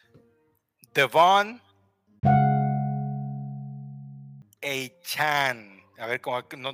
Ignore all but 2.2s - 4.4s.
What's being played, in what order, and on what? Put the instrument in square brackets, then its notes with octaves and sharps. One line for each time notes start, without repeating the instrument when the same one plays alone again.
[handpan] C#3 G#3 F5 F#5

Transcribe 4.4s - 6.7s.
Chan. A ver, como, no,